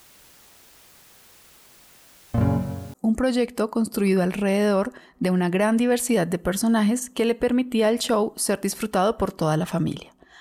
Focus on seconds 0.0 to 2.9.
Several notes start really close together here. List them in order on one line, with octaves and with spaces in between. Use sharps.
A#2 F#2 C#3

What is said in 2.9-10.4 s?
un proyecto construido alrededor de una gran diversidad de personajes que le permitía al show ser disfrutado por toda la familia,